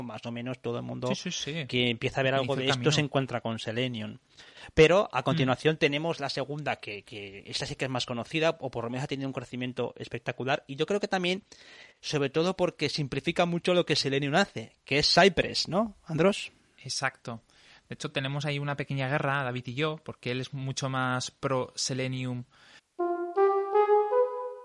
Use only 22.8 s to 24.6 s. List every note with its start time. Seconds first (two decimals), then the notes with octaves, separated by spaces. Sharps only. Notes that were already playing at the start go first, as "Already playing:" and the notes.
22.99 F4
23.37 G4
23.74 G#4
24.11 B4